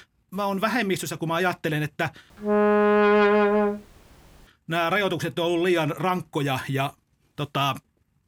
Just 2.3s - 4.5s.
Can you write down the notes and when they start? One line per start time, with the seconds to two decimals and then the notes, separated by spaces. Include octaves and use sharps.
2.40 G#3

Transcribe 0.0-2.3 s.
mä oon vähemmistössä, kun mä ajattelen, että